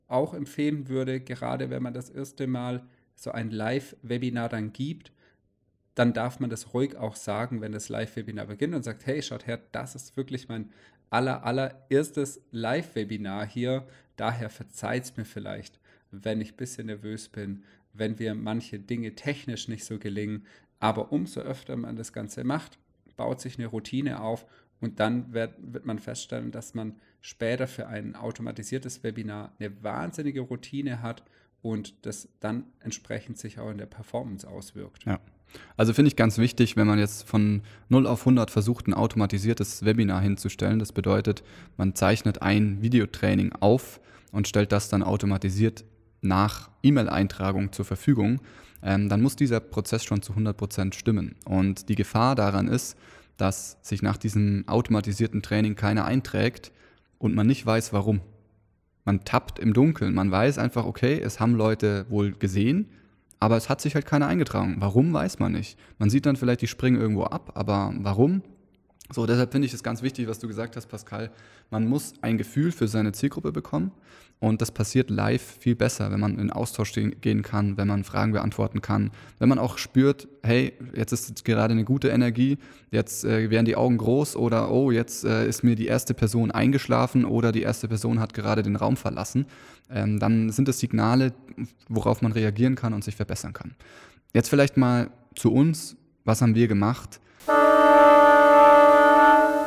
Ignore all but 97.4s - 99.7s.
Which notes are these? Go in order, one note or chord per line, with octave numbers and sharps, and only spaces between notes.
D4 D#4 A4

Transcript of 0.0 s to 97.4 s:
auch empfehlen würde, gerade wenn man das erste Mal so ein Live-Webinar dann gibt, dann darf man das ruhig auch sagen, wenn das Live-Webinar beginnt und sagt, hey, schaut her, das ist wirklich mein aller, allererstes Live-Webinar hier. Daher verzeiht es mir vielleicht, wenn ich ein bisschen nervös bin, wenn wir manche Dinge technisch nicht so gelingen. Aber umso öfter man das Ganze macht, baut sich eine Routine auf und dann wird, wird man feststellen, dass man später für ein automatisiertes Webinar eine wahnsinnige Routine hat und das dann entsprechend sich auch in der Performance auswirkt. Ja. Also finde ich ganz wichtig, wenn man jetzt von 0 auf 100 versucht, ein automatisiertes Webinar hinzustellen. Das bedeutet, man zeichnet ein Videotraining auf und stellt das dann automatisiert nach E-Mail-Eintragung zur Verfügung. Ähm, dann muss dieser Prozess schon zu 100 Prozent stimmen. Und die Gefahr daran ist, dass sich nach diesem automatisierten Training keiner einträgt und man nicht weiß, warum. Man tappt im Dunkeln. Man weiß einfach, okay, es haben Leute wohl gesehen, aber es hat sich halt keiner eingetragen. Warum weiß man nicht. Man sieht dann vielleicht, die springen irgendwo ab, aber warum? So, deshalb finde ich es ganz wichtig, was du gesagt hast, Pascal. Man muss ein Gefühl für seine Zielgruppe bekommen und das passiert live viel besser, wenn man in Austausch gehen kann, wenn man Fragen beantworten kann, wenn man auch spürt, hey, jetzt ist gerade eine gute Energie, jetzt äh, werden die Augen groß oder oh, jetzt äh, ist mir die erste Person eingeschlafen oder die erste Person hat gerade den Raum verlassen. Ähm, dann sind das Signale, worauf man reagieren kann und sich verbessern kann. Jetzt vielleicht mal zu uns, was haben wir gemacht?